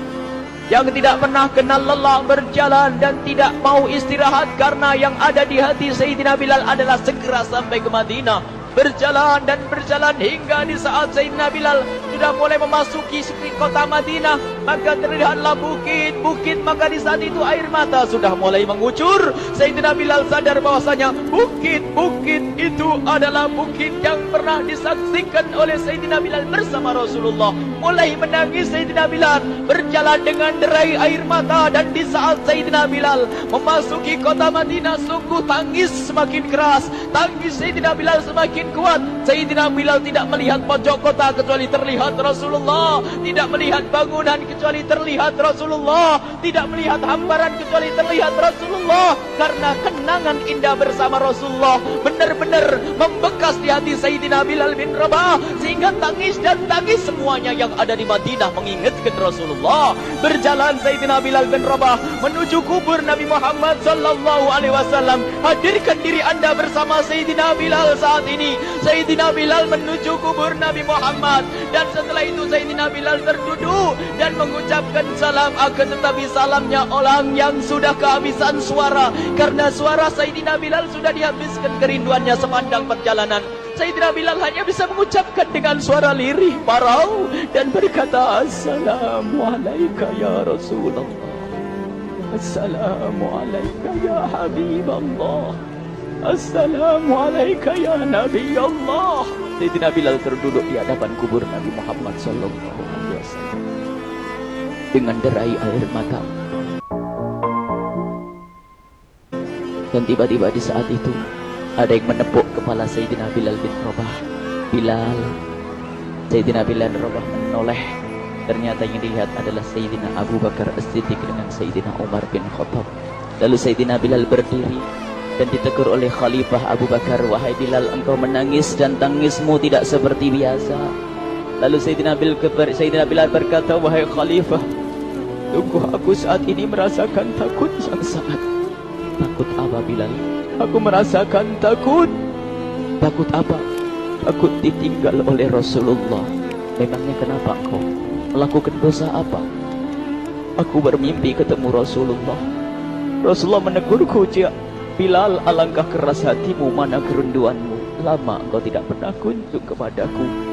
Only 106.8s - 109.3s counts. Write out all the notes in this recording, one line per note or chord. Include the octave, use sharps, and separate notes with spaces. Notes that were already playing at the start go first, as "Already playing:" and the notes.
Already playing: C#6
A#1
A#2
A#3 C6
A#1
F3